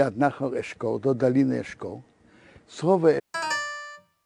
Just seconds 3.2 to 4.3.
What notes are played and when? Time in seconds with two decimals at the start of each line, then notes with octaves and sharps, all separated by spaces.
3.34 E4
3.42 D#4
3.50 D5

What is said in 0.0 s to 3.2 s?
от Нахал Эшкол до долины Эшкол. Слово